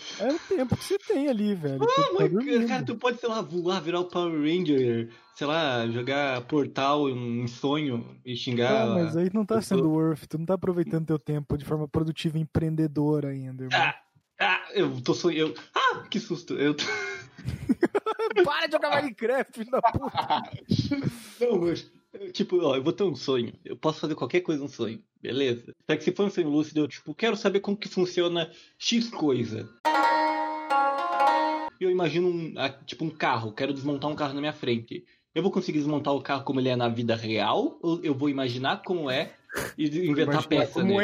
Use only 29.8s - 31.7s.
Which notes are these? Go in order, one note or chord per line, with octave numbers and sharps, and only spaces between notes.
D#3 D#4
C#4
D#4
G#3
D#3 C#4
F4
G#3
C#4
D#4